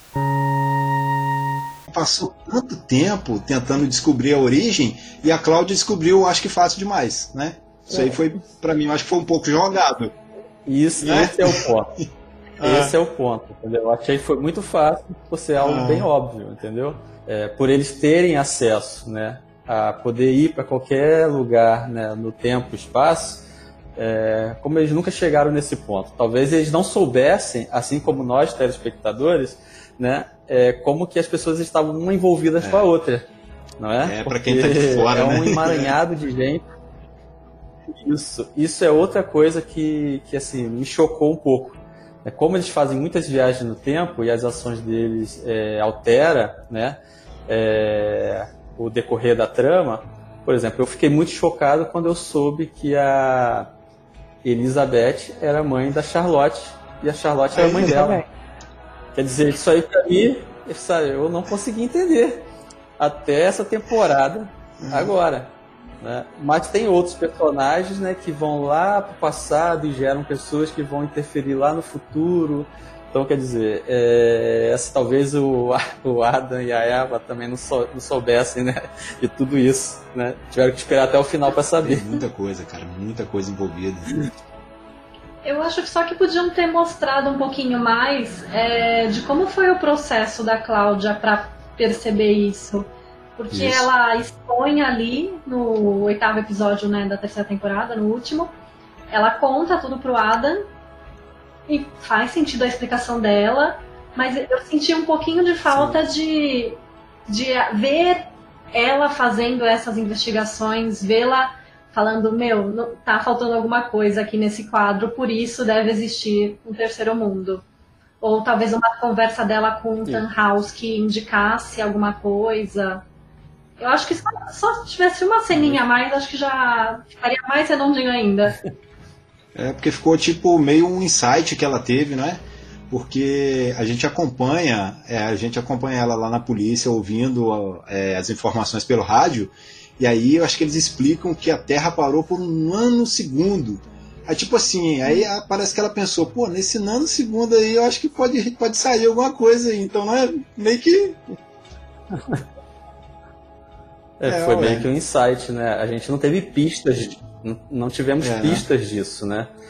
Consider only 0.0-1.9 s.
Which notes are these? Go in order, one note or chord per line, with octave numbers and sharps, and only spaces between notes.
C#3 A#5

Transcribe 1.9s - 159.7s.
passou tanto tempo tentando descobrir a origem e a Cláudia descobriu, acho que fácil demais, né? Isso é. aí foi, para mim, acho que foi um pouco jogado. Isso, né? esse é o ponto. ah. Esse é o ponto, entendeu? Eu achei que foi muito fácil por ser algo ah. bem óbvio, entendeu? É, por eles terem acesso, né? A poder ir para qualquer lugar né, no tempo e espaço, é, como eles nunca chegaram nesse ponto. Talvez eles não soubessem, assim como nós, telespectadores, né, é, como que as pessoas estavam uma envolvidas é. com a outra. Não é? É, para quem está de fora, É um né? emaranhado de gente. Isso, isso é outra coisa que, que assim, me chocou um pouco. É como eles fazem muitas viagens no tempo e as ações deles é, altera, né, é, o decorrer da trama. Por exemplo, eu fiquei muito chocado quando eu soube que a Elizabeth era mãe da Charlotte e a Charlotte era mãe dela. Também. Quer dizer, isso aí pra mim, sabe, eu não consegui entender até essa temporada uhum. agora. Né? Mas tem outros personagens né, que vão lá pro passado e geram pessoas que vão interferir lá no futuro. Então, quer dizer, é, essa, talvez o, o Adam e a Eva também não, sou, não soubessem né, de tudo isso. Né? Tiveram que esperar até o final para saber. Tem muita coisa, cara, muita coisa envolvida. Eu acho que só que podiam ter mostrado um pouquinho mais é, de como foi o processo da Cláudia para perceber isso. Porque isso. ela expõe ali no oitavo episódio né, da terceira temporada, no último, ela conta tudo pro Adam e faz sentido a explicação dela, mas eu senti um pouquinho de falta de, de ver ela fazendo essas investigações, vê-la falando, meu, tá faltando alguma coisa aqui nesse quadro, por isso deve existir um terceiro mundo. Ou talvez uma conversa dela com o Tannhaus que indicasse alguma coisa. Eu acho que só, só tivesse uma ceninha a mais, acho que já ficaria mais redondinho ainda. É, porque ficou tipo meio um insight que ela teve, não é? Porque a gente acompanha, é, a gente acompanha ela lá na polícia, ouvindo é, as informações pelo rádio, e aí eu acho que eles explicam que a Terra parou por um nanosegundo. Aí tipo assim, aí parece que ela pensou, pô, nesse nanosegundo aí eu acho que pode, pode sair alguma coisa aí, então não é meio que. É, é, foi meio que um insight, né? A gente não teve pistas, não tivemos é. pistas disso, né?